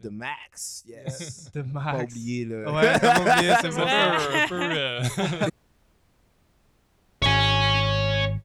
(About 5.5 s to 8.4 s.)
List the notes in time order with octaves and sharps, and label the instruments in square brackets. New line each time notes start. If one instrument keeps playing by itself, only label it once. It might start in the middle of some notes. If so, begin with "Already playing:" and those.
[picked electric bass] D1 G#1 [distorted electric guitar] C#5 G#5